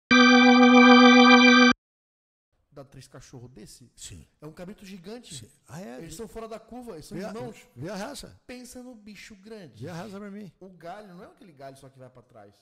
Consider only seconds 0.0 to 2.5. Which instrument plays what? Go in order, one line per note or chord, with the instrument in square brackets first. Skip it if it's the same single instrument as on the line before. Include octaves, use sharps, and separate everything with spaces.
[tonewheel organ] B3 G5 D6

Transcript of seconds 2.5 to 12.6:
Dá três cachorros desse. Sim. É um cabrito gigante. Sim. Ah, é? Eles são fora da curva, eles são Vê a, irmãos. vê a raça. Pensa no bicho grande. Vê a raça pra mim. O galho não é aquele galho só que vai pra trás.